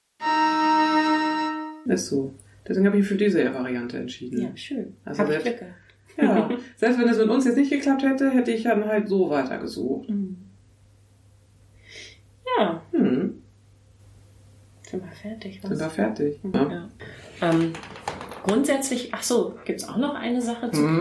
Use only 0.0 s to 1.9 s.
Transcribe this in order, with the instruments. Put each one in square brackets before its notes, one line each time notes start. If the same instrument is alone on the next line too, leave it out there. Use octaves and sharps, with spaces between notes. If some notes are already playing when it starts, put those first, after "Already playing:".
[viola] D#4 [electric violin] A#5 E6